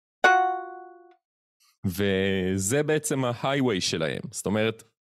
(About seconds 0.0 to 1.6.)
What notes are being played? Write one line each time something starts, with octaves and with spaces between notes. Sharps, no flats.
F4 F#4 F#5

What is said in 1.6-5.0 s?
וזה בעצם ההייווי שלהם, זאת אומרת,